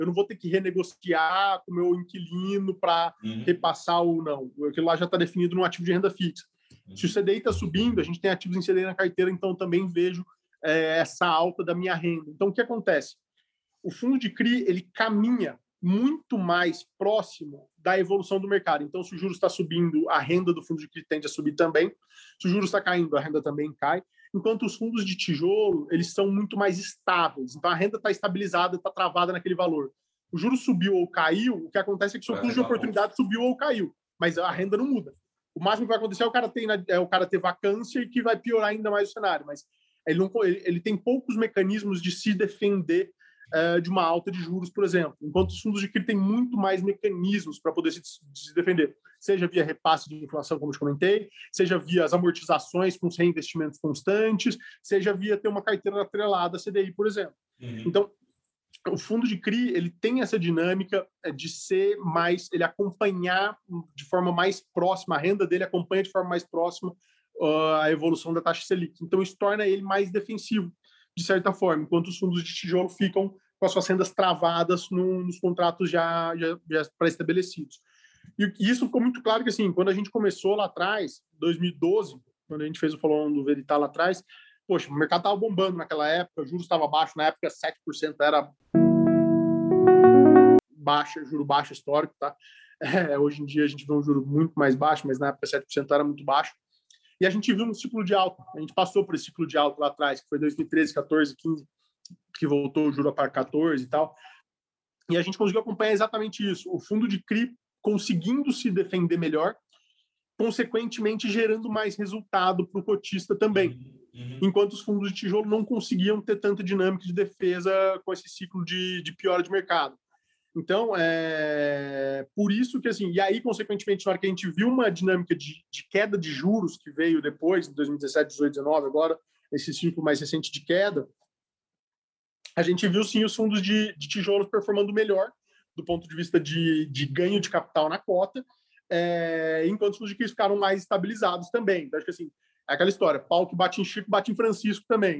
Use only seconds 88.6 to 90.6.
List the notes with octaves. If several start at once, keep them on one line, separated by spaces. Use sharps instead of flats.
D#3 F#3 A#3 E4
E4
F#4
F#4
A#2 A#3 F#4
C#4
D#4
F#4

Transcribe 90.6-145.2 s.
baixa, juro baixo histórico, tá? É, hoje em dia a gente vê um juro muito mais baixo, mas na época 7% era muito baixo. E a gente viu um ciclo de alta. A gente passou por esse ciclo de alta lá atrás, que foi 2013, 14, 15, que voltou o juro para 14 e tal. E a gente conseguiu acompanhar exatamente isso. O fundo de CRI conseguindo se defender melhor, consequentemente gerando mais resultado para o cotista também. Uhum. Enquanto os fundos de tijolo não conseguiam ter tanta dinâmica de defesa com esse ciclo de, de piora de mercado. Então, é por isso que, assim, e aí, consequentemente, na hora que a gente viu uma dinâmica de, de queda de juros que veio depois, de 2017, 18, 19, agora, esse ciclo mais recente de queda, a gente viu, sim, os fundos de, de tijolos performando melhor do ponto de vista de, de ganho de capital na cota, é, enquanto os fundos de crise ficaram mais estabilizados também. Então, acho que, assim, é aquela história, pau que bate em Chico, bate em Francisco também.